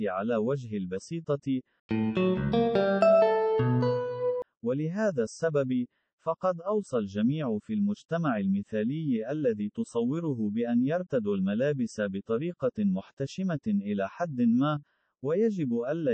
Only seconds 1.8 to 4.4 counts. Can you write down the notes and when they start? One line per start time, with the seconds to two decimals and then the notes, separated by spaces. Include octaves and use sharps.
1.91 A2
2.17 F#3
2.37 C#2
2.53 A#3
2.75 G3
3.02 E5
3.22 A4
3.59 B2
3.82 B4